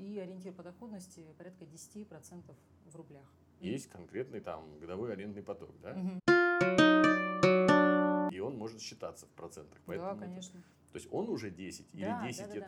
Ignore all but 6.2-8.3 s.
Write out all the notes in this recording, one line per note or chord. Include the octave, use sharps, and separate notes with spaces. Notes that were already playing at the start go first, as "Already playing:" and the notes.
F4
F#3
D#4
D5
F#3
D4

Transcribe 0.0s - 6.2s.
И ориентир по доходности порядка 10% в рублях. Есть конкретный там годовой арендный поток, да? Угу.